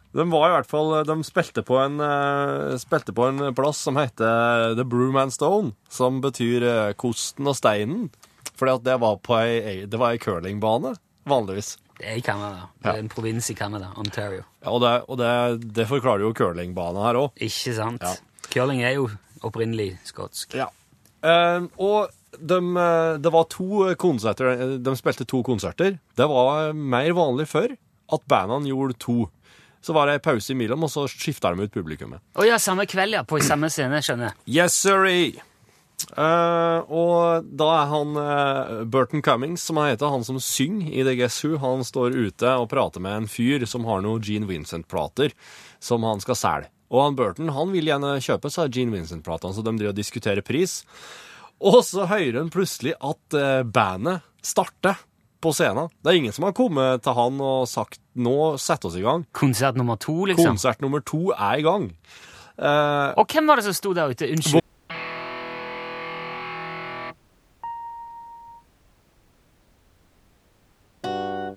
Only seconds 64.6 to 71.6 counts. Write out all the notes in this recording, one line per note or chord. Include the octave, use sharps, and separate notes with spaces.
B2 E3
A#5
G2 F#4